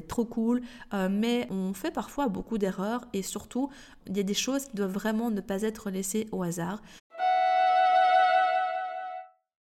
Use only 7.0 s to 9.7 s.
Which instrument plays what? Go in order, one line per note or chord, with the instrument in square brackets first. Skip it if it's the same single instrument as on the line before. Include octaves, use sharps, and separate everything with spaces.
[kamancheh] E5 F#5